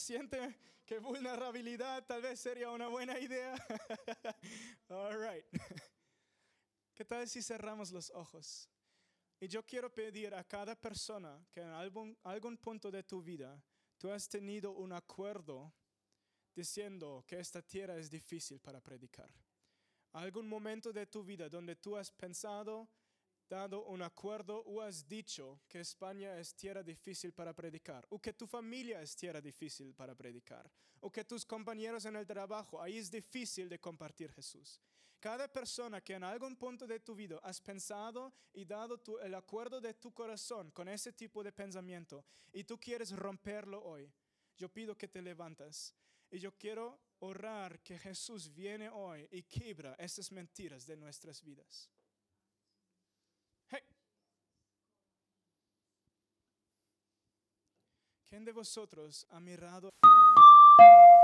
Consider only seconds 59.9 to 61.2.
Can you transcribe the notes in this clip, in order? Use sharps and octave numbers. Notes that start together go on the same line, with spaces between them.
D#6
D6
F5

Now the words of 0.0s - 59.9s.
siente que vulnerabilidad tal vez sería una buena idea? All right. ¿Qué tal si cerramos los ojos? Y yo quiero pedir a cada persona que en algún, algún punto de tu vida tú has tenido un acuerdo diciendo que esta tierra es difícil para predicar. Algún momento de tu vida donde tú has pensado, dado un acuerdo o has dicho que España es tierra difícil para predicar, o que tu familia es tierra difícil para predicar, o que tus compañeros en el trabajo, ahí es difícil de compartir Jesús. Cada persona que en algún punto de tu vida has pensado y dado el acuerdo de tu corazón con ese tipo de pensamiento y tú quieres romperlo hoy, yo pido que te levantas y yo quiero orar que Jesús viene hoy y quiebra esas mentiras de nuestras vidas. ¿Quién de vosotros ha mirado